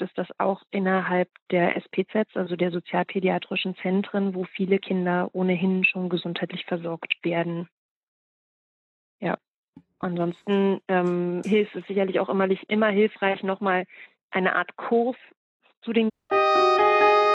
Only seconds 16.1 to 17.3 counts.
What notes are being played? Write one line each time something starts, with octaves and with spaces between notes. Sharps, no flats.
G4 D#5
F#4
G#4 D#5
G#4